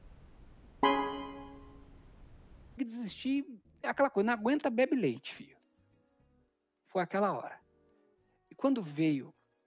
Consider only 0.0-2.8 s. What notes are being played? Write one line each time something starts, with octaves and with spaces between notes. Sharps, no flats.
C#4 G#4 G#5 B5 C6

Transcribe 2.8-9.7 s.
que desistir. É aquela coisa, não aguenta bebe leite, filho. Foi aquela hora. E quando veio